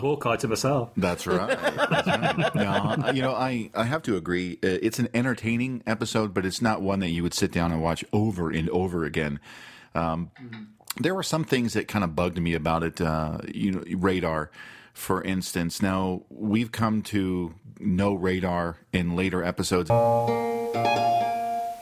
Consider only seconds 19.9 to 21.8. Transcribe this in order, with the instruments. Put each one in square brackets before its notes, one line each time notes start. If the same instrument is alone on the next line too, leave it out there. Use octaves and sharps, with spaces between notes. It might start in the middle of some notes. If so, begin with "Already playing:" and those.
Already playing: [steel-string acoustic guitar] A#2 G#5
A#3
A#2 F5
G#5
F5
A#3